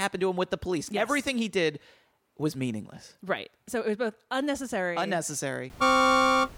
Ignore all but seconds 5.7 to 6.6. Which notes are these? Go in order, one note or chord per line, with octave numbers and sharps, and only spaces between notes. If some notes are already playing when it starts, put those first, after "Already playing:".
C4 C#6 D6 F6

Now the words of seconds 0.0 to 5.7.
happen to him with the police. Yes. Everything he did was meaningless, right. So it was both unnecessary, unnecessary.